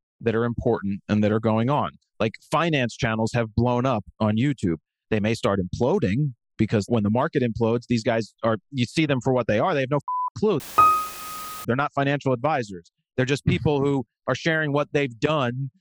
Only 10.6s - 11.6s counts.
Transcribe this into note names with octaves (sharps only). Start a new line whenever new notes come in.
D#6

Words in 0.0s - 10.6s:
that are important and that are going on like finance channels have blown up on youtube they may start imploding because when the market implodes, these guys are, you see them for what they are. They have no clue.